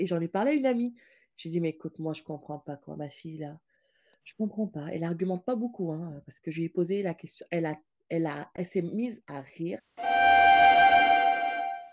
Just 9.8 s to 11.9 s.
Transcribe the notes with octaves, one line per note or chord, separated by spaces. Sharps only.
F5 G5